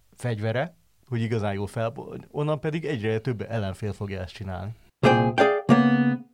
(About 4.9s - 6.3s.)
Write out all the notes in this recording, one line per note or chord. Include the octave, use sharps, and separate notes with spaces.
C2 A#2 G#4 C5 G5
G#4 D5 F5 G5
C#3 A#3 B3